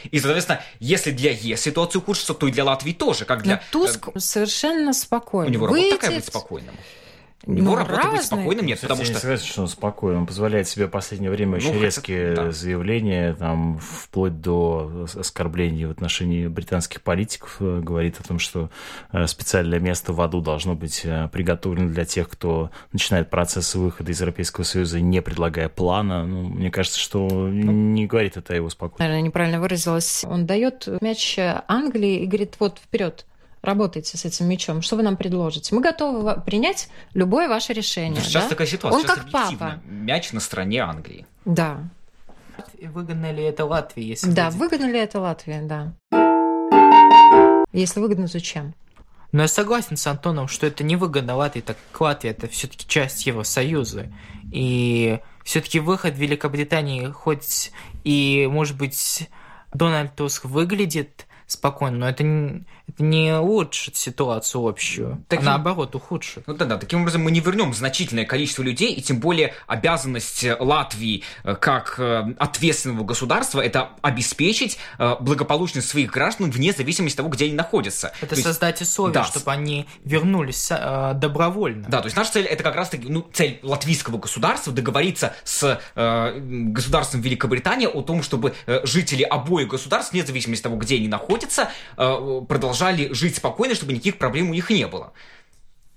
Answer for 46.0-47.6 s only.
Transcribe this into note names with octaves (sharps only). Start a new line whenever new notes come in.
E4 A#4 A5
D4 G4 A#4 A5
A#5
A#5
E4 G4 A#4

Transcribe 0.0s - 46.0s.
И, соответственно, если для ЕС ситуация ухудшится, то и для Латвии тоже, как для... Но Туск э, совершенно спокойно. У него работа такая быть спокойным. У него ну, работа разные. быть спокойным нет, потому что... Я не согласен, что он спокойный. Он позволяет себе в последнее время очень ну, резкие да. заявления, там, вплоть до оскорблений в отношении британских политиков. Э, говорит о том, что э, специальное место в аду должно быть э, приготовлено для тех, кто начинает процесс выхода из Европейского Союза, не предлагая плана. Ну, мне кажется, что ну, не говорит это о его спокойствии. Наверное, неправильно выразилась. Он дает мяч Англии и говорит, вот, вперед, работаете с этим мячом, что вы нам предложите? Мы готовы принять любое ваше решение. Сейчас да? такая ситуация. Он Сейчас как папа. Мяч на стороне Англии. Да. выгодно ли это Латвии, если Да, будет? выгодно ли это Латвии, да.